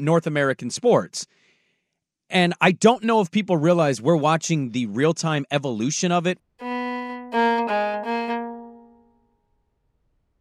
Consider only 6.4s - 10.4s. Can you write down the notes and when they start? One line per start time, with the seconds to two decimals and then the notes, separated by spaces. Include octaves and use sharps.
6.62 B3
7.34 A#3
7.69 G#3
8.05 A#3